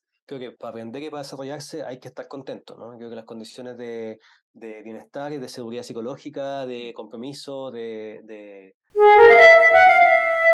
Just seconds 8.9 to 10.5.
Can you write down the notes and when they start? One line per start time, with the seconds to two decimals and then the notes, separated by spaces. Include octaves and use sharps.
8.96 G#4
9.17 A#4
9.29 F5
9.37 E5
9.57 E5
9.73 F#5
9.88 F5
10.03 E5